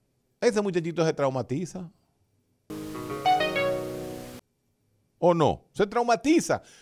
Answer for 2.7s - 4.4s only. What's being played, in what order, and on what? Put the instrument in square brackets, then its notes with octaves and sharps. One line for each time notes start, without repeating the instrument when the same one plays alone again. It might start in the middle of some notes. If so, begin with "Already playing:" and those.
Already playing: [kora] G#2 D#3
B2
C#3
[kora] D#3 [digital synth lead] F#5
[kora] F#3 [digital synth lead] D#5
[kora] B2 [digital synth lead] C#5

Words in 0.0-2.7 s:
Ese muchachito se traumatiza.